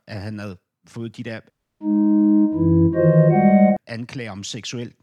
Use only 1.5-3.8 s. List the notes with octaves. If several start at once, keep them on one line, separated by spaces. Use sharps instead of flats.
G#3 D#4
F#2 E3 E4
D#3 E3 F4 F#4 C5 D#5
G3 G#3 D#5 F#5